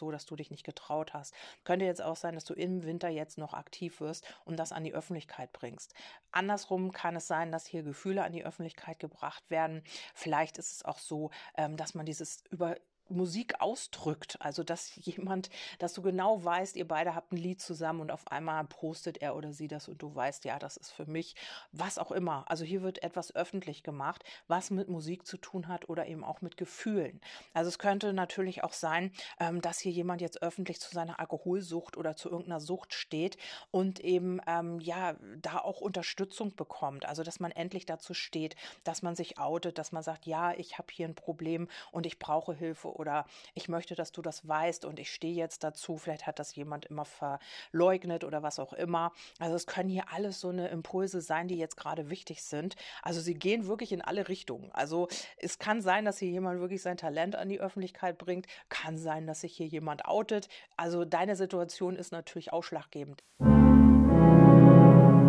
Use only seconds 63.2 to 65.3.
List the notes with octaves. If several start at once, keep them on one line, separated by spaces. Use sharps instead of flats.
D2 A3 C4
C3 E3 F3 G3 G#3 C#4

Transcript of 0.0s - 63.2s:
so, dass du dich nicht getraut hast. Könnte jetzt auch sein, dass du im Winter jetzt noch aktiv wirst und das an die Öffentlichkeit bringst. An Andersrum kann es sein, dass hier Gefühle an die Öffentlichkeit gebracht werden. Vielleicht ist es auch so, ähm, dass man dieses über Musik ausdrückt. Also, dass jemand, dass du genau weißt, ihr beide habt ein Lied zusammen und auf einmal postet er oder sie das und du weißt, ja, das ist für mich, was auch immer. Also hier wird etwas öffentlich gemacht, was mit Musik zu tun hat oder eben auch mit Gefühlen. Also es könnte natürlich auch sein, ähm, dass hier jemand jetzt öffentlich zu seiner Alkoholsucht oder zu irgendeiner Sucht steht und eben ähm, ja da auch Unterstützung bekommt. Also dass man endlich dazu steht, dass man sich outet, dass man sagt, ja, ich habe hier ein Problem und ich brauche Hilfe oder ich möchte, dass du das weißt und ich stehe jetzt dazu. Vielleicht hat das jemand immer verleugnet oder was auch immer. Also es können hier alles so eine Impulse sein, die jetzt gerade wichtig sind. Also sie gehen wirklich in alle Richtungen. Also es kann sein, dass hier jemand wirklich sein Talent an die Öffentlichkeit bringt. Kann sein, dass sich hier jemand outet. Also deine Situation ist natürlich ausschlaggebend.